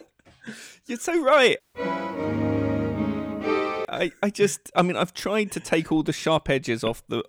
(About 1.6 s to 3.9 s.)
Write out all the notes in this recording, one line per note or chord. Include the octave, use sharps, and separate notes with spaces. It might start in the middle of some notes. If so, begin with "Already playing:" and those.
F3 G3 C#4 E4 B4
D#2 G#2 F3 C#4 D#4 A#4
G#3 A3 C#4 D#4
D#4 F#4 G4 A4 C5 D#5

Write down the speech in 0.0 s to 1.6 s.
You're so right.